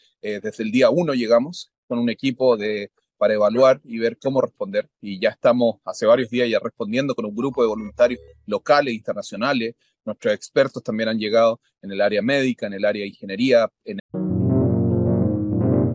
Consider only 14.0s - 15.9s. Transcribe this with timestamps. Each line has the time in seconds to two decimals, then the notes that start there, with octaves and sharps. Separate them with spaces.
14.14 D#3 F#3
14.29 F#2 A#2
14.40 G#2 C3
14.50 G#2 C3
14.60 F#2 A#2
14.90 C#3 F3
15.06 F#2 A#2
15.21 G#2
15.52 F#2 A#2
15.61 G#2 C3
15.72 A#2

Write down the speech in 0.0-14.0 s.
eh, desde el día uno llegamos con un equipo de para evaluar y ver cómo responder. Y ya estamos hace varios días ya respondiendo con un grupo de voluntarios locales e internacionales. Nuestros expertos también han llegado en el área médica, en el área de ingeniería, en